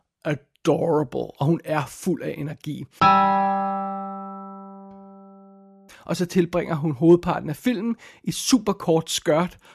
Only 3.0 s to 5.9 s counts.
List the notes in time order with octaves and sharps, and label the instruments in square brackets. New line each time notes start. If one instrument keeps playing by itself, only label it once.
[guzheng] G3 G#5 [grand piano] E6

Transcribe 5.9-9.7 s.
Og så tilbringer hun hovedparten af filmen i super kort skørt